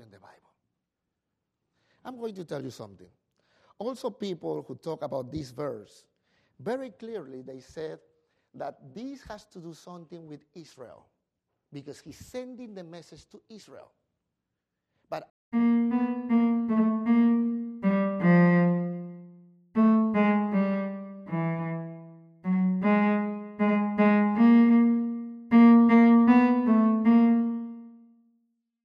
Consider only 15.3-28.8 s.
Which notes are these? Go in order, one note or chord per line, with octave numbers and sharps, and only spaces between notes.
A#3
B3
A#3
A3
A#3
G3
F3
A3
G#3
G3
E3
F#3
G#3
G#3
G#3
A#3
A#3
A#3
B3
A3
A#3